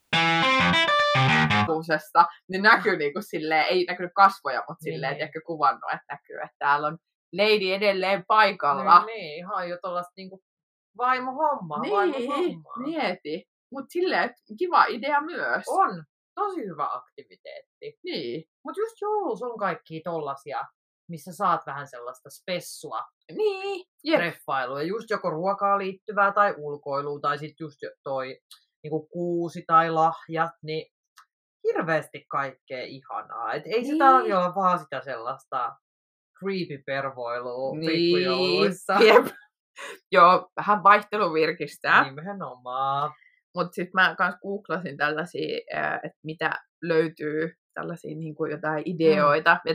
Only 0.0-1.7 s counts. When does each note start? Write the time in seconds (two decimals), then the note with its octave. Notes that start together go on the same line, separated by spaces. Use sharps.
0.14 E3
0.42 C4
0.60 F2
0.73 E4
0.88 D5
1.00 D5
1.15 C3
1.28 D#2
1.50 G#2